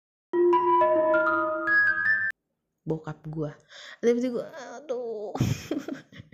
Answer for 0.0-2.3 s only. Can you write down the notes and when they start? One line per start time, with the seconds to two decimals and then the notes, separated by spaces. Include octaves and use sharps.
0.33 F4
0.53 B5
0.81 D#5
0.96 E4
1.14 F6
1.27 D#6
1.67 G#6
1.87 G6
2.05 A6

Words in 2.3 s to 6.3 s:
bokap gue. Tapi gue aduh.